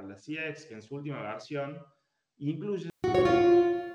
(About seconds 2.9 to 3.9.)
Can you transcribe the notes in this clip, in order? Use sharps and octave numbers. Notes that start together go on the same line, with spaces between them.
F#4
C#5
F4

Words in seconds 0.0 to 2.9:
la CX, que en su última versión incluye